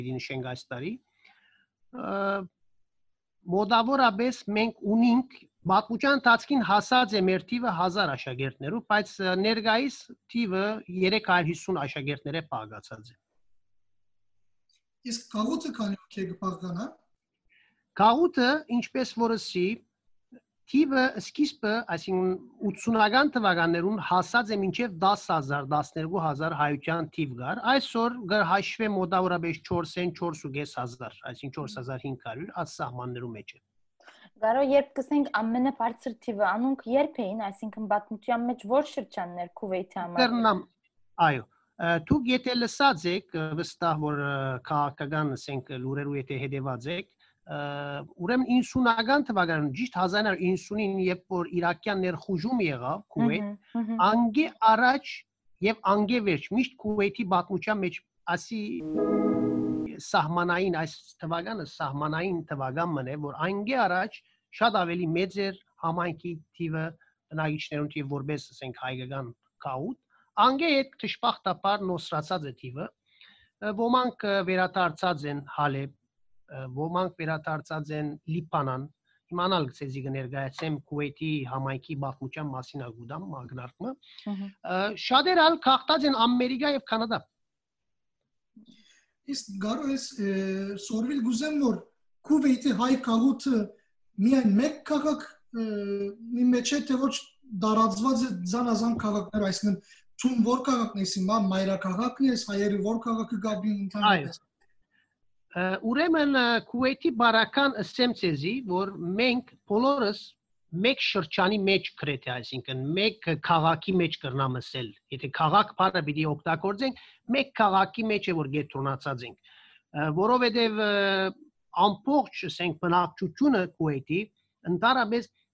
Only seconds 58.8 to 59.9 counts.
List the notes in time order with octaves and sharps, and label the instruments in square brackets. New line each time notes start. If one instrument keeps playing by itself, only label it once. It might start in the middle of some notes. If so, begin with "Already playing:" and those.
Already playing: [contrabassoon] D#3
[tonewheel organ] G#3 B3 E4 G#4
B2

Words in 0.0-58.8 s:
պիտի նշենք այս տարի։ Մոդավորապես մենք ունենք Պատմության ընթացքին հասած է մեր թիվը 1000 աշակերտներով, բայց ներկայիս թիվը 350 աշակերտներ է պահակացած է։ Իսկ կաղուտը քանի օքի կպահկանա։ Կաղուտը, ինչպես որսի, թիվը սկիզբը, այսինքն 80-ական թվականներուն հասած է մինչև 10000, 12000 հայության թիվ գար։ Այսօր գար հաշվե մոտավորապես 4-ին 4.500, այսինքն 4500 աս սահմաններու մեջ է։ Գարո երբ կսենք ամենաբարձր թիվը անունք երբ էին, այսինքն պատմության մեջ որ շրջաններ Քուվեյթի համար։ Կրնամ, այո։ Դուք եթե լսած եք, վստահ որ քաղաքական ասենք լուրերու եթե հետևած եք, ուրեմն 90-ական թվականին ճիշտ 1990-ին երբ որ Իրաքյան ներխուժում եղավ Քուվեյթ, անգե առաջ եւ անգե վերջ միշտ Քուվեյթի պատմության մեջ ասի